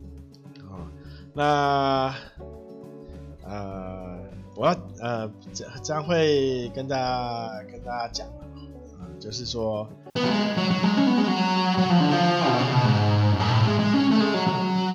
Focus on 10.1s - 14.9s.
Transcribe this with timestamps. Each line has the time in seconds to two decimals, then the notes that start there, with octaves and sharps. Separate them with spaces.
10.16 B3
10.24 F#3
10.30 G#3
10.57 F#3
10.71 F#3
10.83 G#3
10.97 C#4
11.07 B3
11.17 G#3
11.27 F#3
11.78 F#3
11.90 F3
12.00 D3
12.11 F3
12.48 B2
12.59 C#3
12.73 B2
12.85 G#2
13.32 F#2
13.40 G#2
13.48 B2
13.53 A2
13.67 G#3
13.80 G#3
13.94 C#4
14.11 A3
14.20 G#3
14.34 F#3
14.47 F#3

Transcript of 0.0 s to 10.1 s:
啊，那呃，我要呃将将会跟大家跟大家讲，啊，就是说，